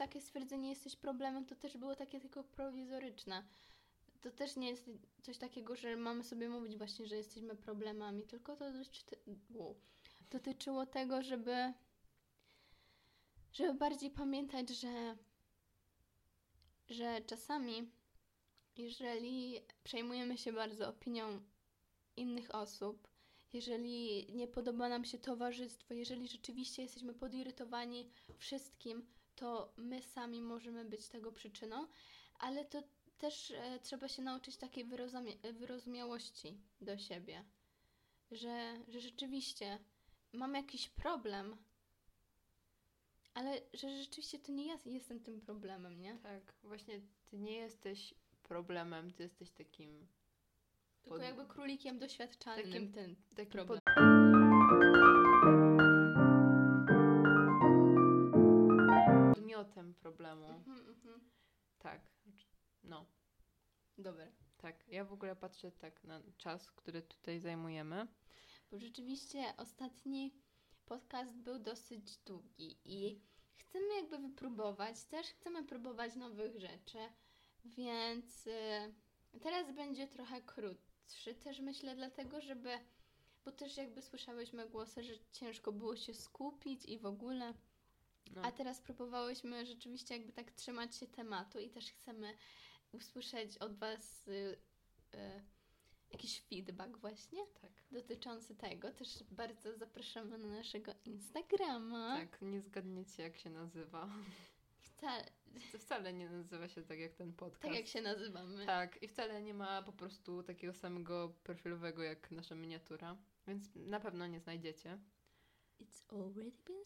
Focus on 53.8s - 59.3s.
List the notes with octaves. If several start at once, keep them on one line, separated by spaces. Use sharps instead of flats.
G6
A2 A3 D4 F6
D#6
A5
C6
D6
F3 A#3 D4 D#6
G6
F6
D6
D#6
D6
C6
D6
D#3 G3 A#3 D#4 D#6
F6
C3 G3 D4
D3 G3 A#3 D4 G6
F6
D#6
C6
C3 F3 A#3 D#4 A#5
D6
A#2 F3 A3 D#4
D#6
F6
A#5
G5
F5
C3 G3 A#3 D5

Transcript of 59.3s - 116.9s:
podmiotem problemu. Mhm, mhm. Tak. No. Dobra. Tak, ja w ogóle patrzę tak na czas, który tutaj zajmujemy. Bo rzeczywiście ostatni podcast był dosyć długi i chcemy jakby wypróbować, też chcemy próbować nowych rzeczy, więc y, teraz będzie trochę krótszy też myślę dlatego, żeby, bo też jakby słyszałyśmy głosy, że ciężko było się skupić i w ogóle, No. a teraz próbowałyśmy rzeczywiście jakby tak trzymać się tematu i też chcemy usłyszeć od Was y, y, jakiś feedback właśnie tak. dotyczący tego. Też bardzo zapraszamy na naszego Instagrama. Tak, nie zgadniecie jak się nazywa. Wcale, To wcale nie nazywa się tak jak ten podcast. tak jak się nazywamy. Tak, i wcale nie ma po prostu takiego samego profilowego jak nasza miniatura, więc na pewno nie znajdziecie. It's already been